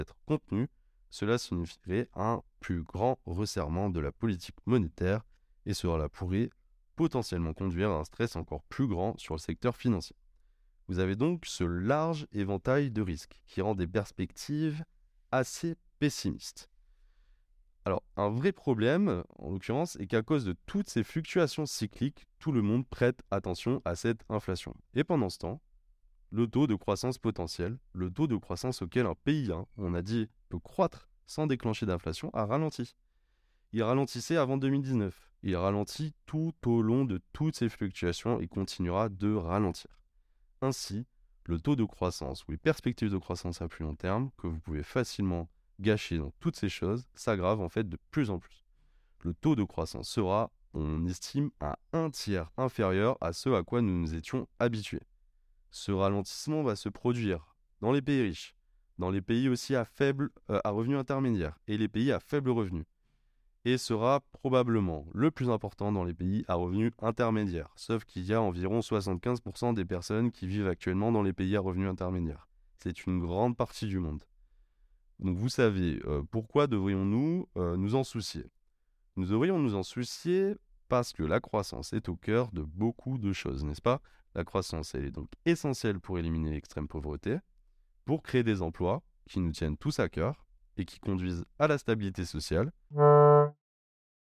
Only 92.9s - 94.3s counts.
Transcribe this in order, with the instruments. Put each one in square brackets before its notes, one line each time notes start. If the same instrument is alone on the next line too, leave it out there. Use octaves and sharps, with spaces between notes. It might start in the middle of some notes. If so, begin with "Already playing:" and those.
[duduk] D3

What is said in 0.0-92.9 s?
être contenues, cela signifierait un plus grand resserrement de la politique monétaire et cela pourrait potentiellement conduire à un stress encore plus grand sur le secteur financier. Vous avez donc ce large éventail de risques qui rend des perspectives assez pessimistes. Alors, un vrai problème, en l'occurrence, est qu'à cause de toutes ces fluctuations cycliques, tout le monde prête attention à cette inflation. Et pendant ce temps, le taux de croissance potentiel, le taux de croissance auquel un pays, hein, on a dit, peut croître sans déclencher d'inflation, a ralenti. Il ralentissait avant 2019. Il ralentit tout au long de toutes ces fluctuations et continuera de ralentir. Ainsi, le taux de croissance ou les perspectives de croissance à plus long terme, que vous pouvez facilement gâché dans toutes ces choses s'aggrave en fait de plus en plus. Le taux de croissance sera, on estime, à un tiers inférieur à ce à quoi nous nous étions habitués. Ce ralentissement va se produire dans les pays riches, dans les pays aussi à faible euh, à revenus intermédiaires et les pays à faible revenu. Et sera probablement le plus important dans les pays à revenus intermédiaires, sauf qu'il y a environ 75% des personnes qui vivent actuellement dans les pays à revenus intermédiaires. C'est une grande partie du monde. Donc vous savez, euh, pourquoi devrions-nous euh, nous en soucier? Nous devrions nous en soucier parce que la croissance est au cœur de beaucoup de choses, n'est-ce pas? La croissance, elle est donc essentielle pour éliminer l'extrême pauvreté, pour créer des emplois qui nous tiennent tous à cœur et qui conduisent à la stabilité sociale,